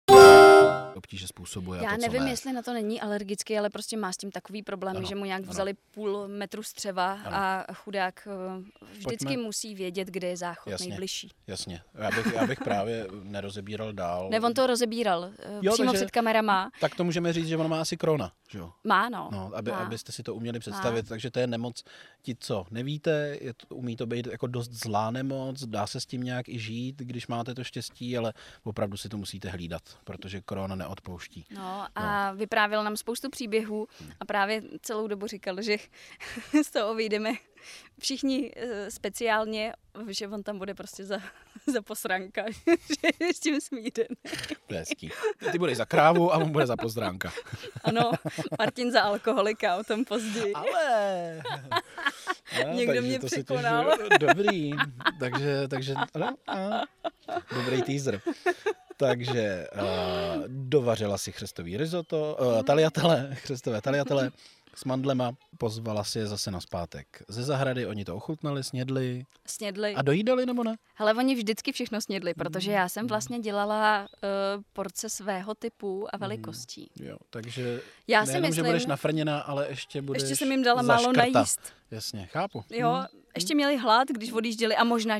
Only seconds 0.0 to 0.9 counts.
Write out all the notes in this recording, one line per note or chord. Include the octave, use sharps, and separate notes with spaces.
D#4 G4 C5 E5 F5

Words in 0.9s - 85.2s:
obtíže způsobuje. Já to, nevím, ne. jestli na to není alergický, ale prostě má s tím takový problém, Ano, že mu nějak ano. vzali půl metru střeva Ano. a chudák eh, vždycky Pojďme- musí vědět, kde je záchod Jasně. nejbližší. Jasně. Já bych, já bych právě nerozebíral dál. Ne, on to rozebíral eh, Jo, přímo takže- před kamerama. Tak to můžeme říct, že on má asi krona, že jo? Má, no. No, aby, má. abyste si to uměli představit, takže to je nemoc. Ti, co nevíte, je to, umí to být jako dost zlá nemoc, dá se s tím nějak i žít, když máte to štěstí, ale opravdu si to musíte hlídat, protože korona neodpouští. No a vyprávěl nám spoustu příběhů a právě celou dobu říkal, že z toho vyjdeme všichni eh, speciálně, že on tam bude prostě za, za posranka, že je s tím je hezký. Ty, budeš za krávu a on bude za pozdránka. Ano, Martin za alkoholika, o tom později. Ale... No, Někdo mě překonal. Dobrý. Takže, takže ano, a, dobrý teaser. Takže uh, dovařila si chřestový risotto, uh, taliatele, chřestové taliatele s mandlema, pozvala si je zase na zpátek ze zahrady, oni to ochutnali, snědli Snědli. a dojídali nebo ne? Hele, oni vždycky všechno snědli, protože já jsem vlastně dělala uh, porce svého typu a velikostí. Jo, takže Já si nejenom, že myslím- budeš nafrněná, ale ještě budeš Ještě jsem jim dala málo najíst. Jasně, chápu. Jo, Hm, ještě měli hlad, když odjížděli a možná,